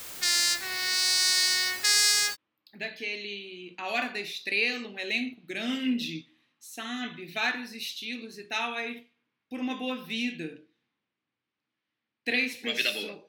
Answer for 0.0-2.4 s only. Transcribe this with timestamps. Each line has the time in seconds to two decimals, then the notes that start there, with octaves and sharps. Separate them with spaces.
0.22 F4
0.63 F#4
1.84 G#4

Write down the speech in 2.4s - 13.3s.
daquele A Hora da Estrela, um elenco grande, sabe? Vários estilos e tal, aí por uma boa vida. Três Uma vida pessoas- boa.